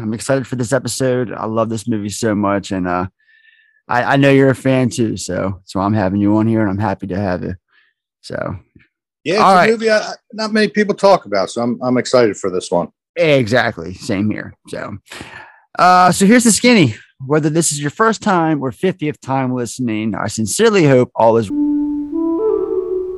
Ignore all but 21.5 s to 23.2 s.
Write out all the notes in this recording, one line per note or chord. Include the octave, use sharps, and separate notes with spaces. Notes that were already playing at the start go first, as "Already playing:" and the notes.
Already playing: D4
E4
A4
G4
F#4
F#4